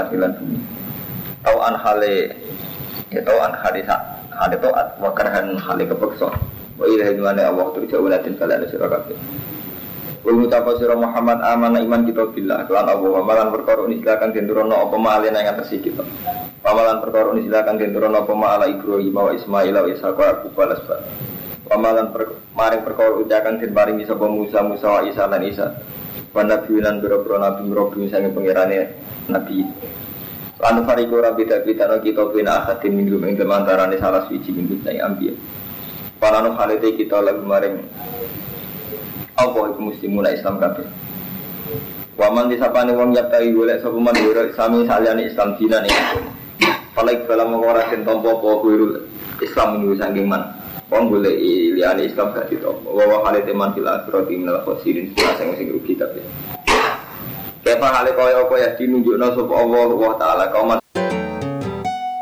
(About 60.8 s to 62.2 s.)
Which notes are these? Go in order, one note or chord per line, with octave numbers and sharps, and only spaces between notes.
F#3 F4 G4 B4 C5 E5
E2 F#3 A3 D#4 G5 A#5
C#3
E2 B2 G3
F#5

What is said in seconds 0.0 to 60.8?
lan bumi. Tau an hale ya tau an hadisa ada toat wakarhan hal kepeksa wa ilahi Allah turja ulatin kalian sira kabeh Wal mutapa sira Muhammad amana iman kita billah kelan Allah wa malan perkara ini silakan denturono apa ma alena atas kita. Pamalan perkara ini silakan denturono apa ma Ibrahim wa Ismail wa Ishaq wa Yaqub wa Lasbat. Pamalan per, maring perkara ucakan den paringi sapa Musa Musa wa Isa lan Isa. Wa nabi lan boro-boro nabi nabi sange pangerane nabi Lanu fariku rabi tak kita pina akhatin minggu ing antara salah suci minggu saya ambil. Palanu halite kita lagu maring apa itu mesti mulai Islam kabeh. Waman disapane wong yaptai golek sapa man ora sami saliyane Islam dina nih. Palaik bala mengora den tompo apa Islam minggu saking man. Wong golek liyane Islam gak ditompo. Wa wa halite man fil akhirati minal khosirin sing sing rugi kabeh. Kepa hale kaya apa ya dinunjukna sapa Allah wa taala kauman